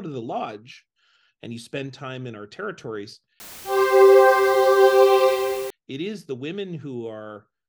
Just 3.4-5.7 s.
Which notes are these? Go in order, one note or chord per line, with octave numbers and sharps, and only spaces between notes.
G4 C5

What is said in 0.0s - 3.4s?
to the lodge and you spend time in our territories